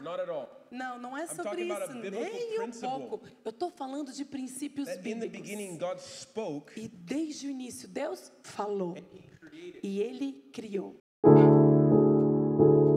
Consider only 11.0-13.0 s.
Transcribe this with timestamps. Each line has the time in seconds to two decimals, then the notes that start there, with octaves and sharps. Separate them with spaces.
11.24 D2 D3 A3 E4 G#4
11.91 D2 D3 A3 E4 G#4
12.59 D2 D3 A3 E4 G#4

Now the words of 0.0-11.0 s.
Not at all. Não, não é sobre isso, nem um pouco. Eu estou falando de princípios That in the bíblicos. beginning God spoke. E desde o início Deus falou e Ele criou.